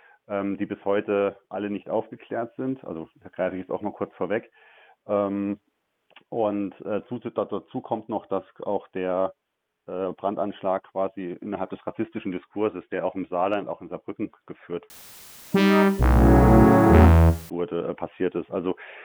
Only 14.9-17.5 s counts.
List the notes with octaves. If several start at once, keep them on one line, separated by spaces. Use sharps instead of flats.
G3 D#4
B1 A2 C#3 F#3
E2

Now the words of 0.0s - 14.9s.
ähm, die bis heute alle nicht aufgeklärt sind. Also da greife ich jetzt auch mal kurz vorweg. Ähm, und äh, dazu kommt noch, dass auch der äh, Brandanschlag quasi innerhalb des rassistischen Diskurses, der auch im Saarland, auch in Saarbrücken geführt